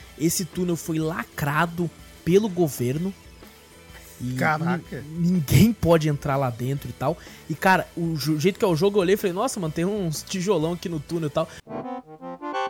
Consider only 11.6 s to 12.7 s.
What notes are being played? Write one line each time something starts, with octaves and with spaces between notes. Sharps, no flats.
E2 B2 D3 D#3 A3
B3 C4
D#3
F3 C4
D4 F4
G4 C5 G5 A5 C#6 F#6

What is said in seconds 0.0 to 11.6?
Esse túnel foi lacrado pelo governo. E Caraca. ni- Ninguém pode entrar lá dentro e tal. E, cara, o jeito que é o jogo, eu olhei e falei, nossa, mano, tem uns tijolão aqui no túnel e tal.